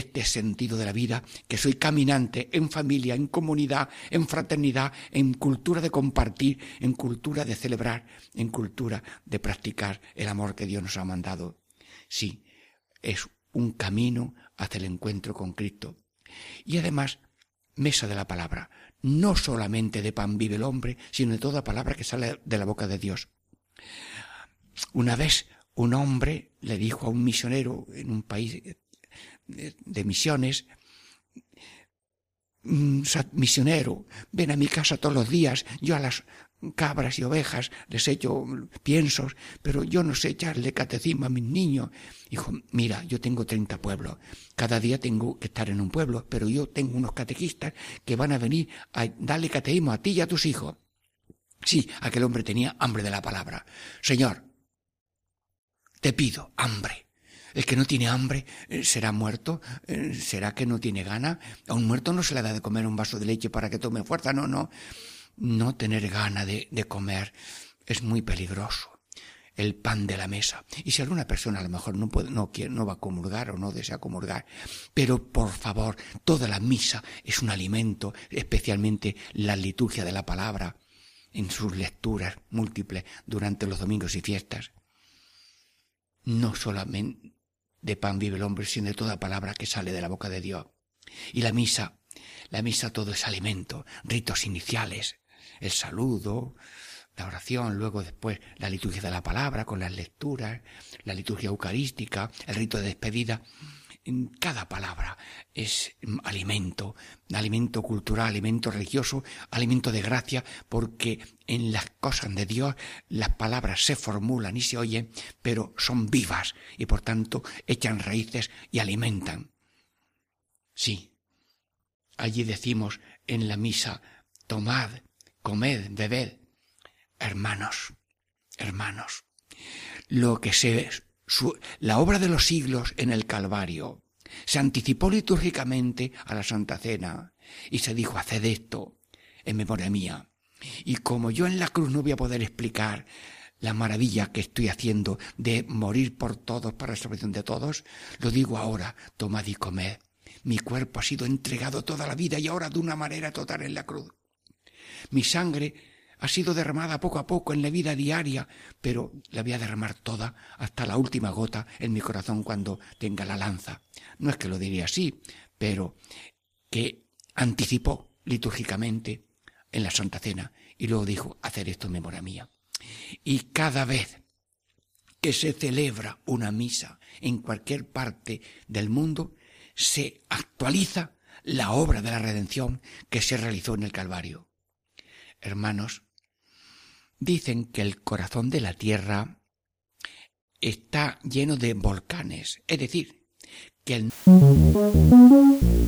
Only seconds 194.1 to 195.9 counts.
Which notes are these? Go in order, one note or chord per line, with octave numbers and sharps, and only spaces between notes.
F#3
C#3
D#2
G#3
D#2
B3
C#4
A#1